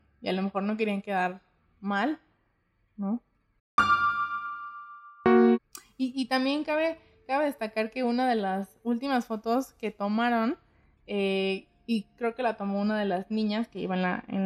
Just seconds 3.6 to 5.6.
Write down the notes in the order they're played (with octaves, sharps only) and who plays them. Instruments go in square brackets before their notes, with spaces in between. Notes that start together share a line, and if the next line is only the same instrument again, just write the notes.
[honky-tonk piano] D6 F6
[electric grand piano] A#3 F#4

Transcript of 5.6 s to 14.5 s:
Y, y también cabe, cabe destacar que una de las últimas fotos que tomaron, eh, y creo que la tomó una de las niñas que iba en la, en